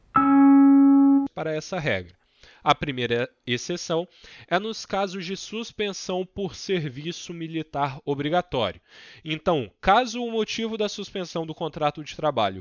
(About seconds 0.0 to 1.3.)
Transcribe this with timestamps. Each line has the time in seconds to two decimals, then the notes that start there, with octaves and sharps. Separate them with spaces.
0.16 C#4 G#5 E6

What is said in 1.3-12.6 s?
para essa regra. A primeira exceção é nos casos de suspensão por serviço militar obrigatório. Então, caso o motivo da suspensão do contrato de trabalho